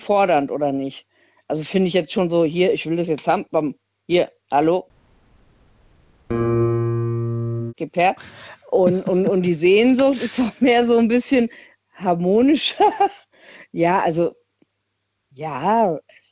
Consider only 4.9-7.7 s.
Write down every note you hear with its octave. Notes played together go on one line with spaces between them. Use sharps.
A#2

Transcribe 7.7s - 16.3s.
gib her. Und, und, und die Sehnsucht ist doch mehr so ein bisschen harmonischer. Ja, also, ja,